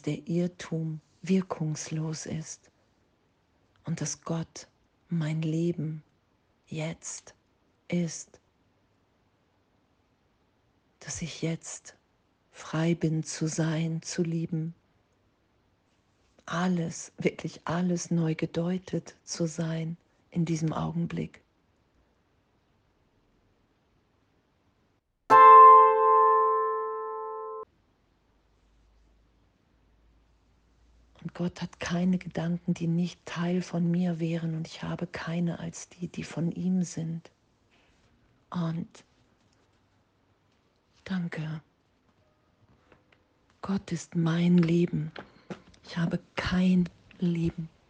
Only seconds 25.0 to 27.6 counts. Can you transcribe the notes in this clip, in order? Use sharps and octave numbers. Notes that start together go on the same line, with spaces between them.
A4 C5 A5 C6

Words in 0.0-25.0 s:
der Irrtum wirkungslos ist und dass Gott mein Leben jetzt ist, dass ich jetzt frei bin zu sein, zu lieben, alles, wirklich alles neu gedeutet zu sein in diesem Augenblick.